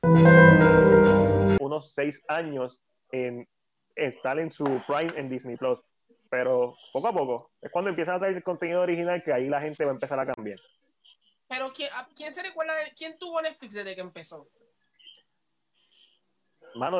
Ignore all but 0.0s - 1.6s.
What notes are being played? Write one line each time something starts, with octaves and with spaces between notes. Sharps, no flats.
E3 B4
B4
G2
C5
G2 B4
D#3 C5
D#3 A#4
B4
G3
G3 A#4
G2
G2
G3